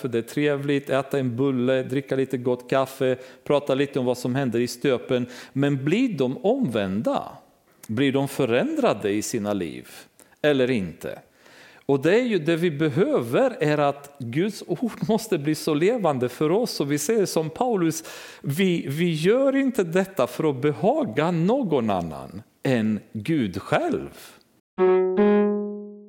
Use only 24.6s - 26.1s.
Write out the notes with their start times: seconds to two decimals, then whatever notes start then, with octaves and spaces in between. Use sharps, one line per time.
24.78 F#3
25.18 G#3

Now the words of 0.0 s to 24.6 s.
för det är trevligt, äta en bulle, dricka lite gott kaffe, prata lite om vad som händer i stöpen. Men blir de omvända? Blir de förändrade i sina liv? Eller inte? Och det är ju det vi behöver är att Guds ord måste bli så levande för oss. Och vi säger som Paulus, vi, vi gör inte detta för att behaga någon annan än Gud själv.